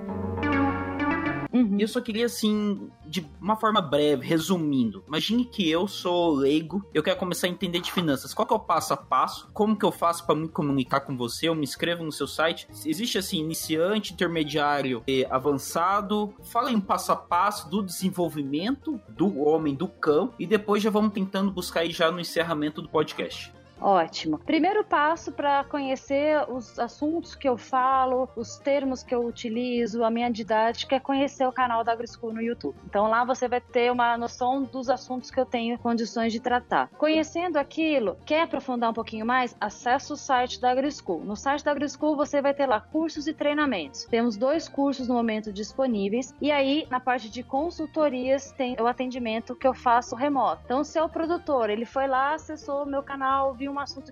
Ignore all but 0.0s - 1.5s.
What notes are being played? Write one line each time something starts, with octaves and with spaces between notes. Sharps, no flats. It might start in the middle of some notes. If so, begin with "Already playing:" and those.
Already playing: G3 A3
F#2
F#2
F#2
D4
F#3 C#4
F#4
C#4
C#4 D4
E3 E4
C#3 D4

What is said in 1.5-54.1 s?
Uhum. E eu só queria, assim, de uma forma breve, resumindo. Imagine que eu sou leigo, eu quero começar a entender de finanças, qual que é o passo a passo? Como que eu faço para me comunicar com você? Eu me inscrevo no seu site. Existe assim, iniciante, intermediário e avançado. Fala em passo a passo do desenvolvimento do homem do campo e depois já vamos tentando buscar aí já no encerramento do podcast. Ótimo. Primeiro passo para conhecer os assuntos que eu falo, os termos que eu utilizo, a minha didática é conhecer o canal da AgroSchool no YouTube. Então lá você vai ter uma noção dos assuntos que eu tenho condições de tratar. Conhecendo aquilo, quer aprofundar um pouquinho mais? Acesse o site da AgroSchool. No site da AgroSchool você vai ter lá cursos e treinamentos. Temos dois cursos no momento disponíveis e aí na parte de consultorias tem o atendimento que eu faço remoto. Então se é o produtor, ele foi lá, acessou o meu canal, viu um assunto